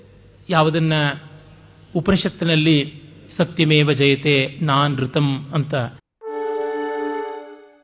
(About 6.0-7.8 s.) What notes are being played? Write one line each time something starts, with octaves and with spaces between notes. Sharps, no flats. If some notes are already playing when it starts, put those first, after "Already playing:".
D4 G#4 A4 F#5